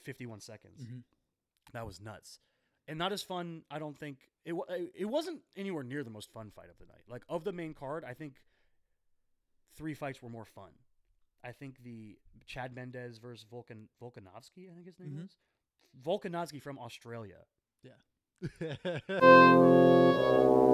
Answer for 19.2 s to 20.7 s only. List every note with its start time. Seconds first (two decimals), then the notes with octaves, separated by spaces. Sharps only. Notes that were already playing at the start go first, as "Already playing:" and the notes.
Already playing: F2 C3 F3 C5
19.59 C#5
20.10 C2 B2